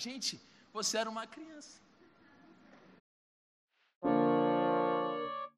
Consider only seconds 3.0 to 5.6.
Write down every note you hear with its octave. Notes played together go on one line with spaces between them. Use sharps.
D3 F3 A#3 A#4 C#5 D5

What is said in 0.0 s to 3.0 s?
Gente, você era uma criança.